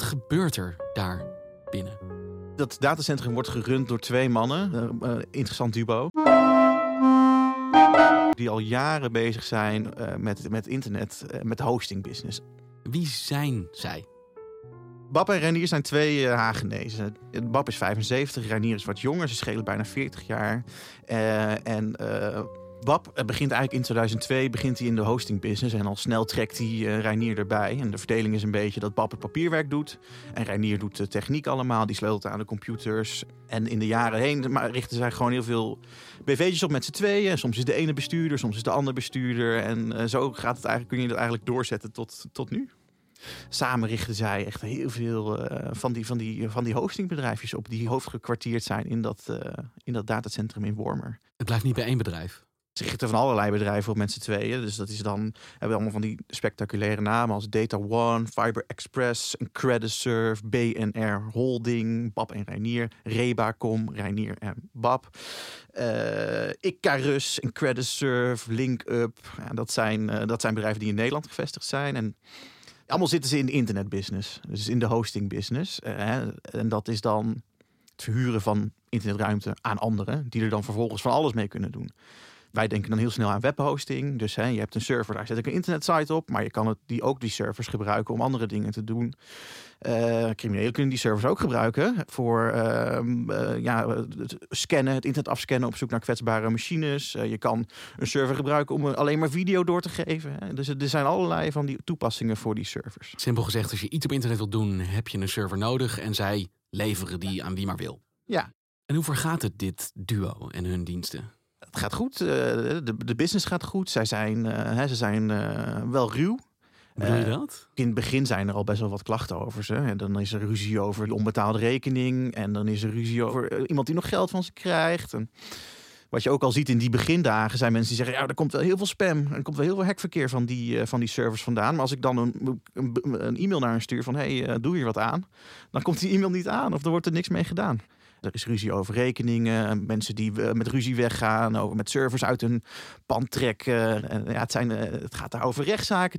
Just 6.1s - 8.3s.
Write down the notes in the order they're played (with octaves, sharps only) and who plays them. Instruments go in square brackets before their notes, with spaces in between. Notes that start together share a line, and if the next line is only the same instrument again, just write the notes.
[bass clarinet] D#4
[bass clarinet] C4 [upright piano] E5
[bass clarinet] C4
[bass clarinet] D#4 [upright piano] G5
[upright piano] E5
[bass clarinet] D#4 [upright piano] F#5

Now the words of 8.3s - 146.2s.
die al jaren bezig zijn uh, met, met internet, uh, met hosting business. Wie zijn zij? Bab en Renier zijn twee Hagenezen. Bab is 75, Renier is wat jonger, ze schelen bijna 40 jaar. en Bab begint eigenlijk in 2002 begint hij in de hosting business en al snel trekt hij uh, Reinier erbij. En de verdeling is een beetje dat Bab het papierwerk doet en Reinier doet de techniek allemaal. Die sleutelt aan de computers. En in de jaren heen maar richten zij gewoon heel veel BV'tjes op met z'n tweeën. Soms is de ene bestuurder, soms is de ander bestuurder. En uh, zo gaat het eigenlijk, kun je dat eigenlijk doorzetten tot, tot nu. Samen richten zij echt heel veel uh, van, die, van, die, van die hostingbedrijfjes op die hoofdgekwartierd zijn in dat, in dat datacentrum in Wormer. Het blijft niet bij één bedrijf. Ze richten van allerlei bedrijven op met z'n tweeën. Dus dat is dan, hebben we allemaal van die spectaculaire namen als Data One, Fiber Express, Credisurf, BNR Holding, Bab en Reinier, Rebacom, Reinier en Bab. Uh, Icarus, Credisurf, LinkUp. Ja, dat, zijn, uh, dat zijn bedrijven die in Nederland gevestigd zijn. En allemaal zitten ze in de internetbusiness. Dus in de hosting business. Uh, en dat is dan het verhuren van internetruimte aan anderen. Die er dan vervolgens van alles mee kunnen doen. Wij denken dan heel snel aan webhosting. Dus hè, je hebt een server, daar zet ik een internetsite op. Maar je kan het, die, ook die servers gebruiken om andere dingen te doen. Uh, criminelen kunnen die servers ook gebruiken voor uh, uh, ja, het scannen, het internet afscannen op zoek naar kwetsbare machines. je kan een server gebruiken om alleen maar video door te geven. Hè. Dus er zijn allerlei van die toepassingen voor die servers. Simpel gezegd, als je iets op internet wilt doen, heb je een server nodig. En zij leveren die aan wie maar wil. Ja. En hoe vergaat het dit duo en hun diensten? Het gaat goed. De, de business gaat goed. Zij zijn, uh, ze zijn uh, wel ruw. Bedoel je dat? In het begin zijn er al best wel wat klachten over ze. En dan is er ruzie over de onbetaalde rekening. En dan is er ruzie over iemand die nog geld van ze krijgt. En wat je ook al ziet in die begindagen zijn mensen die zeggen... ja, er komt wel heel veel spam. Er komt wel heel veel hekverkeer van die, van die servers vandaan. Maar als ik dan een, een, een e-mail naar hen stuur van... hé, hey, doe hier wat aan. Dan komt die e-mail niet aan of er wordt er niks mee gedaan. Er is ruzie over rekeningen, mensen die met ruzie weggaan, over met servers uit hun pand trekken. En ja, het, zijn, het gaat daar over rechtszaken